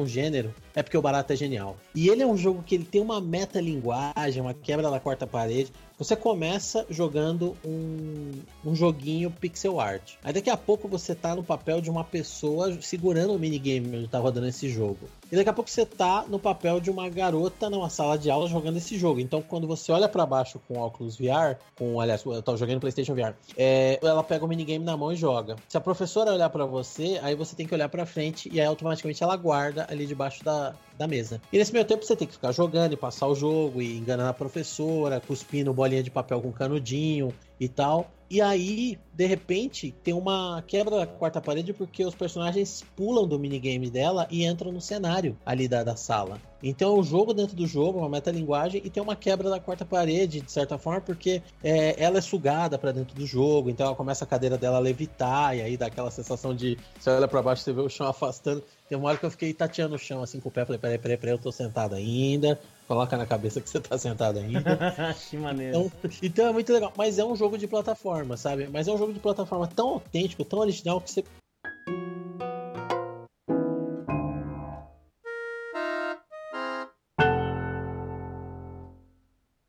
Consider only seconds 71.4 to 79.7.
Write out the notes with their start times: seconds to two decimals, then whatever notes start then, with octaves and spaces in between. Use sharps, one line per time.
71.65 G#6
71.87 F3 F#3 C#5
72.40 B3
72.75 A#2 A#4
72.90 F4 B4 C5
73.48 D#3 E3 B3 C#4
74.08 G#1 D2 C6 D#7
75.26 A#4
75.74 D#4 F4 E5 F5 A#5
76.32 D#5
76.53 C4 E4 G#4 A#5 C6 F6
77.18 F1 A4 F#5 F#6 E7 G7